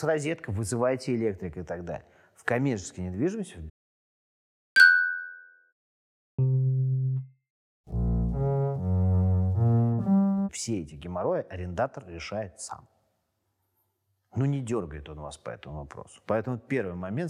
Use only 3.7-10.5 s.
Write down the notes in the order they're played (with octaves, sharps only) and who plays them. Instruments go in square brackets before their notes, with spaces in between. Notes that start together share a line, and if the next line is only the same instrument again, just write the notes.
[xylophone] F#6 G6
[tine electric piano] C3
[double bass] A#1
C#3
F#2
A#2
G3